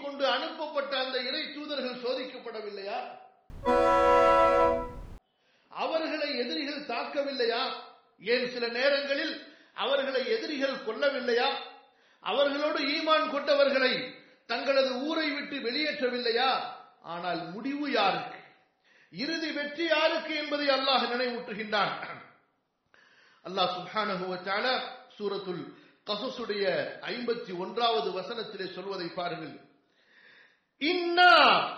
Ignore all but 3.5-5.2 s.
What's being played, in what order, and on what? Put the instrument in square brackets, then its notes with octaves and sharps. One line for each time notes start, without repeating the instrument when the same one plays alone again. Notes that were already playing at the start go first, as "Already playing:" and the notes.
[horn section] B3 E4 B4 C#5 E5